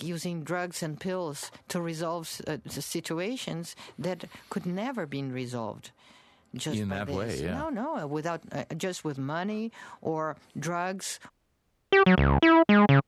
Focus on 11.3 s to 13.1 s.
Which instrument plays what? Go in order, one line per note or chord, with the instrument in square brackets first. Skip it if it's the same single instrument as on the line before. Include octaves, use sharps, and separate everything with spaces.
[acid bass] G4
F#3
C#2
E4
G#3
C#3